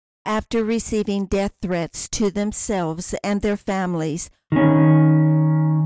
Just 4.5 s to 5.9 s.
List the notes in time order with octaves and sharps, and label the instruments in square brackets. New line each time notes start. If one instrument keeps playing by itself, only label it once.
[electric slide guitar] D#3 C#4